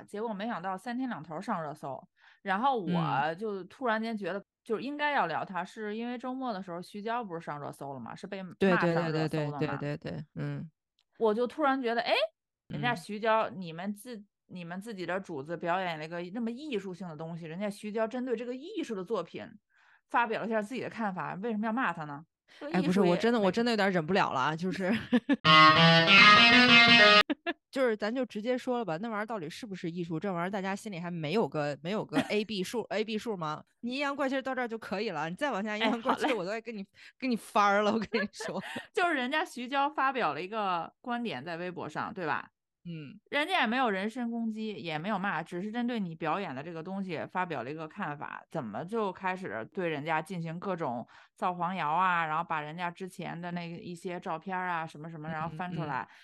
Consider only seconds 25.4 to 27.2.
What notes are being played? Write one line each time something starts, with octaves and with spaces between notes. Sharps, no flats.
D#3
E3
G3
A#3
G#3
A#3
B3
A#3
A#3
G#3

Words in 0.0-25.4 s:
结果没想到三天两头上热搜，然后我嗯就突然间觉得。就是应该要聊他，是因为周末的时候徐娇不是上热搜了吗？是被对骂上对对对热搜的嘛？对对对对，嗯我就突然觉得，哎，人家嗯徐娇，你们自你们自己的主子表演了一个那么艺术性的东西，人家徐娇针对这个艺术的作品发表了一下自己的看法，为什么要骂他呢？这个哎，不是，我真的我真的有点忍不了了啊，就是